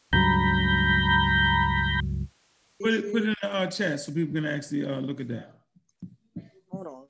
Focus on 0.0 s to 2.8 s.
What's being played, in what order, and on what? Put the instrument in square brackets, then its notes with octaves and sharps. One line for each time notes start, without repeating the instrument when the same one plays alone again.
[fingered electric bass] C#2 G2 F#3 [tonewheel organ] A#5 B5 G6